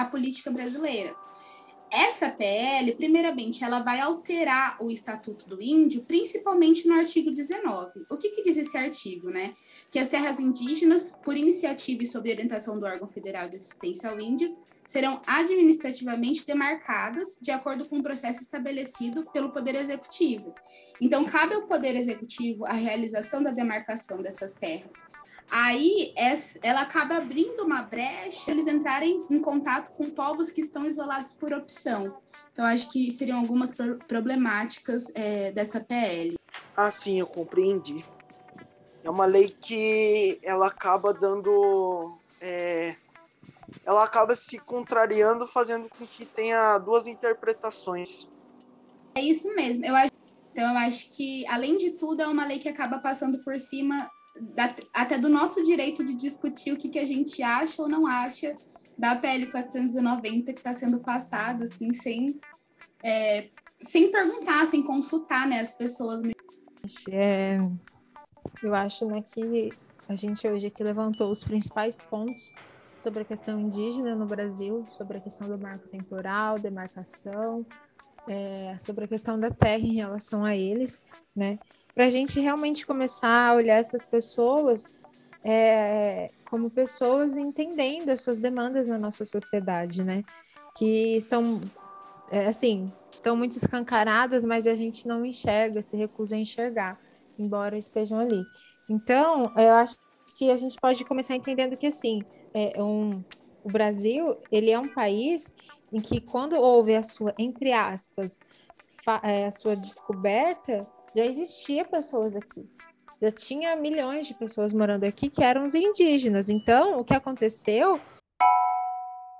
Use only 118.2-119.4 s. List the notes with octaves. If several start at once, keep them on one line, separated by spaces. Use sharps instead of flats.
F#5 G#5 B5 E6